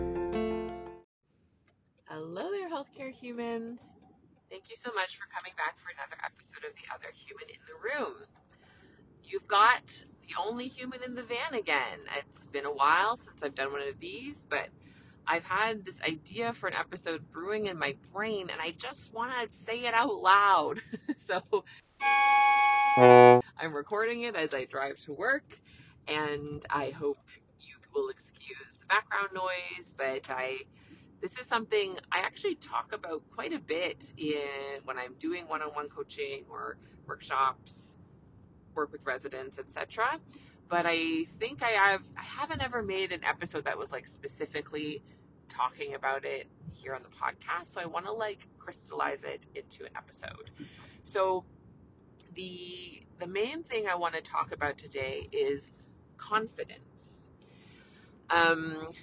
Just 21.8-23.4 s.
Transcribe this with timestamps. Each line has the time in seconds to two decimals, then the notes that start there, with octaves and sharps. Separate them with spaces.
22.02 G#5 C#6
22.98 B2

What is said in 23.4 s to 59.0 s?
I'm recording it as I drive to work and I hope you will excuse the background noise, but I this is something I actually talk about quite a bit in when I'm doing one-on-one coaching or workshops, work with residents, etc. But I think I have I haven't ever made an episode that was like specifically talking about it here on the podcast. So I want to like crystallize it into an episode. So the the main thing I want to talk about today is confidence. Um,